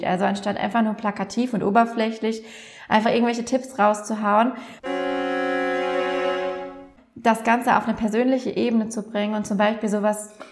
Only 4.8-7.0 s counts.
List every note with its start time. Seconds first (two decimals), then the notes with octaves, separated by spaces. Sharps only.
4.85 F#3 C4 C#4